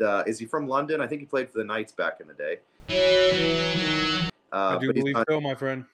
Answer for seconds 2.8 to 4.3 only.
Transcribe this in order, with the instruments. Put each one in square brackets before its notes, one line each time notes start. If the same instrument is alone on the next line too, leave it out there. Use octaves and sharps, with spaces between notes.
[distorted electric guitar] E3 [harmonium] F#3
[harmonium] E3 [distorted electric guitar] F#3
[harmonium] D#3 [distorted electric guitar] F#3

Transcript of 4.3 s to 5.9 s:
Uh, I do believe so, my friend.